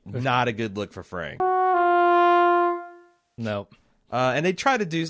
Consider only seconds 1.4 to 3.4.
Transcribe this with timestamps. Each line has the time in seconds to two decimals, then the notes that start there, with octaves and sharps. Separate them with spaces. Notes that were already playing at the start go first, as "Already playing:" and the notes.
Already playing: F#4
1.74 F4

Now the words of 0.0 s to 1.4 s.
Not a good look for Frank.